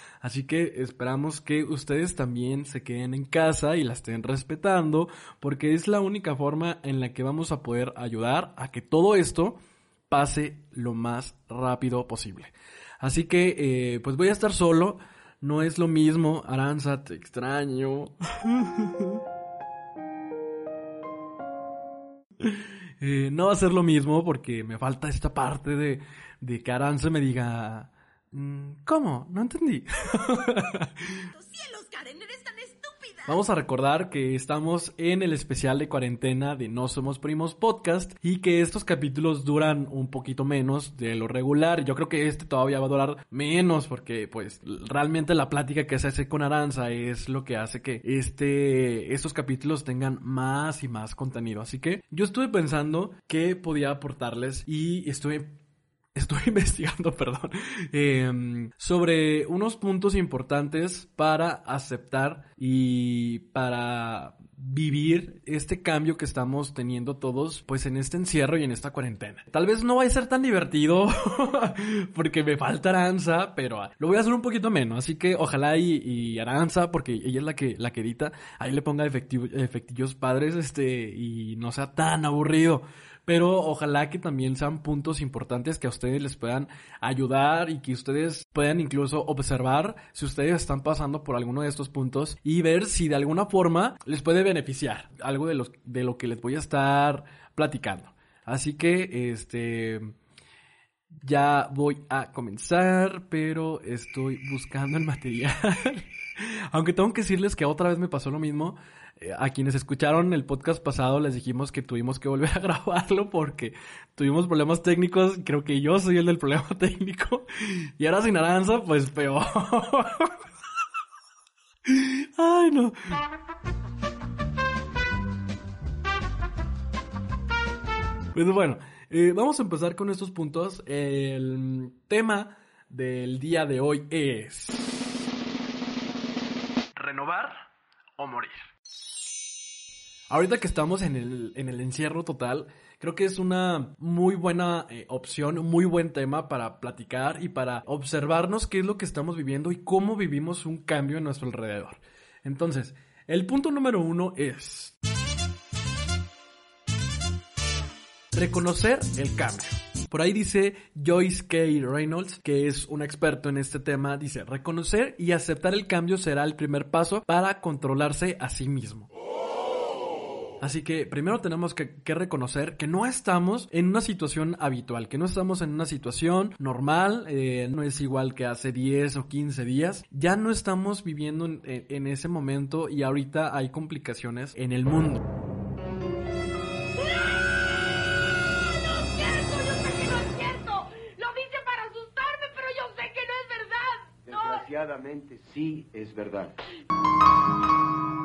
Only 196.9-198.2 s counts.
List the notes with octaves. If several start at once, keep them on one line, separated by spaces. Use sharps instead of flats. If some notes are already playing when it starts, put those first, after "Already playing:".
Already playing: F3 G#3 D#4 C#6
C6
D#6
C#6
D#3 G#3 D#4
D#6
C#6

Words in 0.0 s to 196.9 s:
Así que esperamos que ustedes también se queden en casa y la estén respetando. Porque es la única forma en la que vamos a poder ayudar a que todo esto pase lo más rápido posible. Así que, eh, pues voy a estar solo. No es lo mismo. Aranza, te extraño. Eh, no va a ser lo mismo porque me falta esta parte de, de que Aranza me diga, "Mm, ¿cómo? No entendí. ¡Cielos, Karen! ¡Eres tan! Vamos a recordar que estamos en el especial de cuarentena de No Somos Primos Podcast y que estos capítulos duran un poquito menos de lo regular. Yo creo que este todavía va a durar menos porque pues realmente la plática que se hace con Aranza es lo que hace que este, estos capítulos tengan más y más contenido. Así que yo estuve pensando qué podía aportarles y estuve Estoy investigando, perdón, em, sobre unos puntos importantes para aceptar y para vivir este cambio que estamos teniendo todos, pues en este encierro y en esta cuarentena. Tal vez no va a ser tan divertido porque me falta Aranza, pero ah, lo voy a hacer un poquito menos. Así que ojalá y, y Aranza, porque ella es la que, la que edita, ahí le ponga efectivo- efectillos padres, este, y no sea tan aburrido pero ojalá que también sean puntos importantes que a ustedes les puedan ayudar y que ustedes puedan incluso observar si ustedes están pasando por alguno de estos puntos y ver si de alguna forma les puede beneficiar algo de, los, de lo que les voy a estar platicando. Así que, este, ya voy a comenzar, pero estoy buscando el material. Aunque tengo que decirles que otra vez me pasó lo mismo. Eh, A quienes escucharon el podcast pasado les dijimos que tuvimos que volver a grabarlo porque tuvimos problemas técnicos. Creo que yo soy el del problema técnico. Y ahora sin Aranza, pues peor. Ay, no. Pues bueno, eh, vamos a empezar con estos puntos. El tema del día de hoy es... ¿Renovar o morir? Ahorita que estamos en el, en el encierro total, creo que es una muy buena eh, opción, muy buen tema para platicar y para observarnos qué es lo que estamos viviendo y cómo vivimos un cambio en nuestro alrededor. Entonces, el punto número uno es reconocer el cambio. Por ahí dice Joyce K. Reynolds, que es un experto en este tema, dice, reconocer y aceptar el cambio será el primer paso para controlarse a sí mismo. Así que primero tenemos que, reconocer que no estamos en una situación habitual, que no estamos en una situación normal, eh, no es igual que hace 10 o 15 días, ya no estamos viviendo en, en- en ese momento y ahorita hay complicaciones en el mundo. Desgraciadamente sí es verdad.